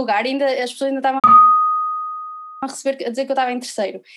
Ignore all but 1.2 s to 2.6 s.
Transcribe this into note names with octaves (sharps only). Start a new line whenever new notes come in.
D#6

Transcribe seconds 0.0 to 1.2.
lugar, ainda, as pessoas ainda estavam